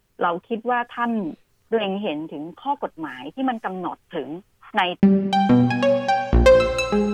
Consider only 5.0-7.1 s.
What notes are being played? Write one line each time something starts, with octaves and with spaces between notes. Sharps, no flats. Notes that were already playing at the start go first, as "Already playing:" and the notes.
G3
G5
B2
G#5
C#5
G5
A#1
C5
E6
E6
G#3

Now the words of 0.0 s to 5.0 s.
เราคิดว่าท่านเล็งเห็นถึงข้อกฎหมายที่มันกำหนดถึงใน